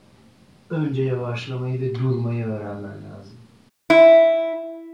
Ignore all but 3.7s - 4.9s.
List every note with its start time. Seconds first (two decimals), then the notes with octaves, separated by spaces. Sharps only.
3.90 E4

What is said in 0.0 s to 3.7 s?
önce yavaşlamayı ve durmayı öğrenmen lazım.